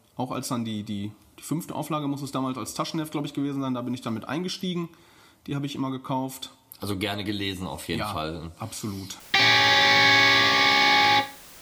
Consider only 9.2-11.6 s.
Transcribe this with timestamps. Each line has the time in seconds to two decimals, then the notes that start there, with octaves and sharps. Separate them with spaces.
9.35 C#4 G4